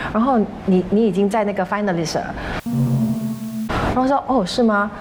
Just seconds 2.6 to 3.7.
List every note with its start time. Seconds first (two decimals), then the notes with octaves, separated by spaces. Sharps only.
2.66 A#3
2.73 C3
2.80 A#3
2.86 C3
2.93 A3